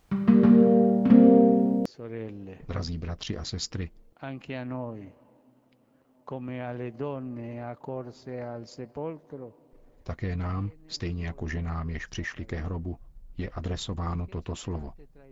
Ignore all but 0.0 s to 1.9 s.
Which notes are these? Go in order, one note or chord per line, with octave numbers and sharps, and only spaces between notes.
G3
G3 A#3
G3 A#3
C4
G3 A#3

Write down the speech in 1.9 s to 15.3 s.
Drazí bratři a sestry, také nám, stejně jako ženám, jež přišli ke hrobu, je adresováno toto slovo.